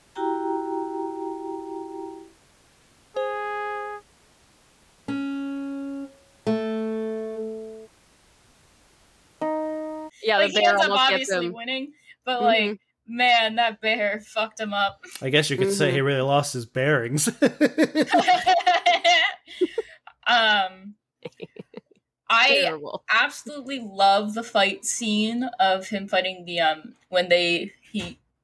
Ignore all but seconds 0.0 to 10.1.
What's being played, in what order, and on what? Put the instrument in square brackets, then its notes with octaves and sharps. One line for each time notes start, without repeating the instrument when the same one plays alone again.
[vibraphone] E4 F#4 G4 G5 A#5
[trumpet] G#4 [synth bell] C5
[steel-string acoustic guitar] C#4
A3
[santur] D#4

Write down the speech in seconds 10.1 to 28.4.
Yeah, like the he bear ends up obviously winning, but Mhm. like, man, that bear fucked him up. I guess you could say Mhm. he really lost his bearings. um, I Terrible. absolutely love the fight scene of him fighting the um when they he